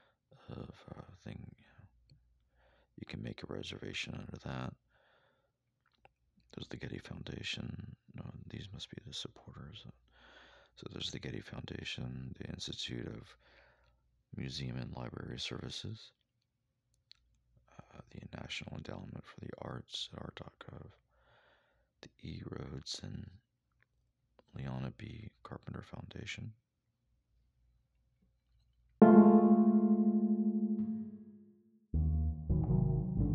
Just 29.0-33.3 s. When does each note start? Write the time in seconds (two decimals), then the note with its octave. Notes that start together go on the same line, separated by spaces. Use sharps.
29.02 G#3 A3 F4
31.94 D#2
32.49 D#1 A2 D#3 F#3
32.68 G#1 C3 D#3 F#3
33.17 A1 G#2 D3